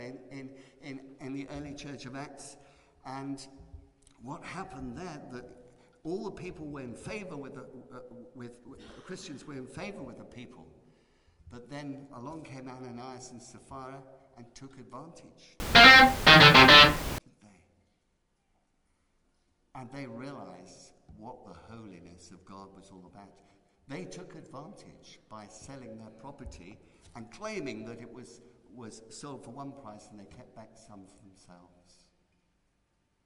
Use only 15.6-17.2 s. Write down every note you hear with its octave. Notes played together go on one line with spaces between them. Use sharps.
A#3
C4
D#3
D3
C3
D3